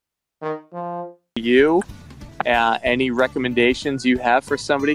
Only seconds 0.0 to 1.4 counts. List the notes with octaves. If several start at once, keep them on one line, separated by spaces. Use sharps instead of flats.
D#3
F3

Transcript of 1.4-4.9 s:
you, uh, any recommendations you have for somebody